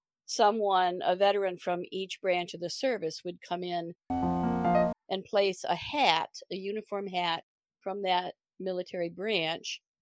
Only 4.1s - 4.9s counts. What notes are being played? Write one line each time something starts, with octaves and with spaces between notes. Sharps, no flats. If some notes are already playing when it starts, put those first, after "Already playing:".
Already playing: F2 F#5
F3
A#3
F3 F5
D#5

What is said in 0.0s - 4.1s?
someone, a veteran from each branch of the service would come in